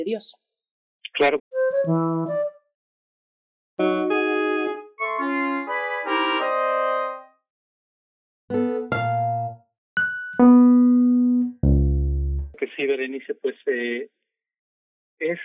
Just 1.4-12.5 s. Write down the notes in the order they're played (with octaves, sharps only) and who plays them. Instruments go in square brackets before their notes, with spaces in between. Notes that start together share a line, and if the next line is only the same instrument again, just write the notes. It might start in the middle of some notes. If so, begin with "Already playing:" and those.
[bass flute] C5
C#5
E3
D5
[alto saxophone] F#3 [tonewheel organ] D#4 F#4
[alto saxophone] G#4
[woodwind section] A3 A4 C6 C#6
C#4 F4
G#4 B4 D5 G#5 B5
C4 D#4 E4 G4 A#4
C4 C5 D5 D#5
[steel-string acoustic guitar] B3 A4
[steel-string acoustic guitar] A#2 A5 [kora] F5
[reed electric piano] F#6
B3
C#2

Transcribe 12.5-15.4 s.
que sí, Berenice, pues eh, es,